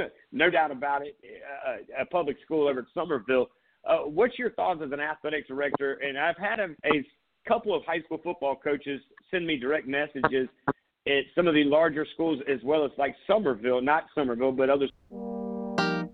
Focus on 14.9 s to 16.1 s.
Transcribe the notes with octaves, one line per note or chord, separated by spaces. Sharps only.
G3 A#3
F3 D#4 G4 A#4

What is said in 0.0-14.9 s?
no doubt about it, uh, a public school over at Summerville. Uh, what's your thoughts as an athletics director? And I've had a, a couple of high school football coaches send me direct messages at some of the larger schools, as well as like Summerville, not Summerville, but other